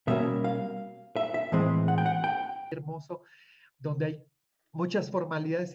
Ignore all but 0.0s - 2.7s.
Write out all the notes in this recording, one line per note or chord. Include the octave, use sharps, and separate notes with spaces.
B2 G3 A#3 C#4 E5
F5
E5
E5
A2 E3 G#3 C4
F#5
G5
F#5
G5